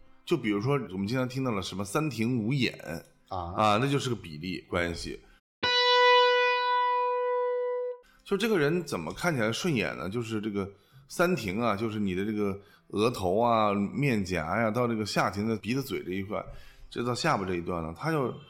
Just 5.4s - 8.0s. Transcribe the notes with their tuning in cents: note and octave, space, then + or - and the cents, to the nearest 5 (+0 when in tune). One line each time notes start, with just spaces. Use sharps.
B4 +0